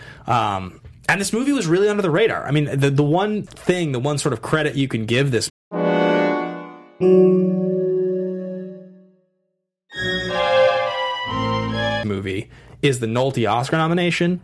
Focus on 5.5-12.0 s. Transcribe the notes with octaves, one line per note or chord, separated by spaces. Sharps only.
F3 G#3 A#3 B3 D4 F#4
E3 F#3 F#4 C#5 D5
A#1 F#3 G#6 A#6
C5 D5 F5 G5 G#5
B5
A1 C4 A#4 C6
D5 G#5 G#6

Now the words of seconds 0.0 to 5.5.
Um, and this movie was really under the radar. I mean, the the one thing, the one sort of credit you can give this